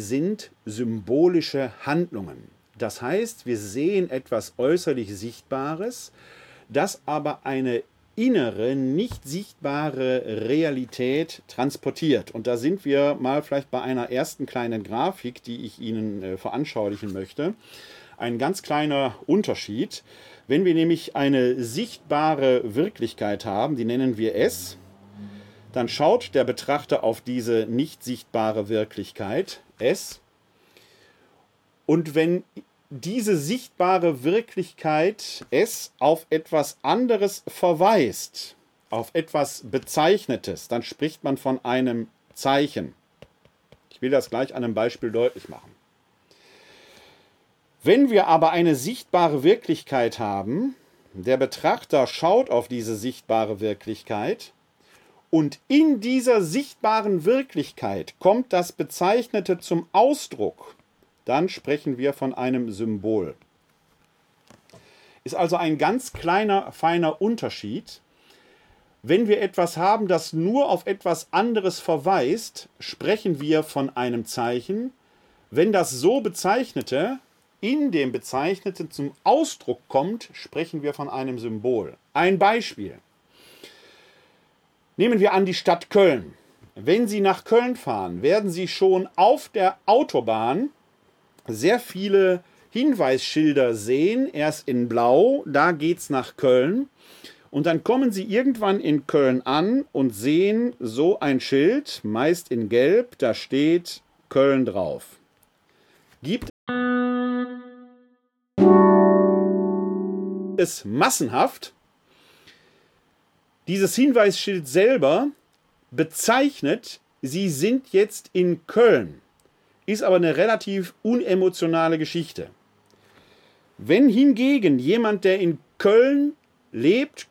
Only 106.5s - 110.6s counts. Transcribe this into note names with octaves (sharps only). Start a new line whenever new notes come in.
B3
G3 A3 D4 E4 F#4 G4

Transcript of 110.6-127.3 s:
es massenhaft. Dieses Hinweisschild selber bezeichnet, Sie sind jetzt in Köln, ist aber eine relativ unemotionale Geschichte. Wenn hingegen jemand, der in Köln lebt,